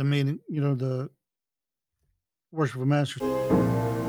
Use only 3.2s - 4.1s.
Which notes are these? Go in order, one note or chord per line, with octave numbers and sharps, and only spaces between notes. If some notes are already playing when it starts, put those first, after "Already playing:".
Already playing: C2 C3 G#4 C5
C2 A#2 F3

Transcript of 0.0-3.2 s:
meeting, you know, the worshipful master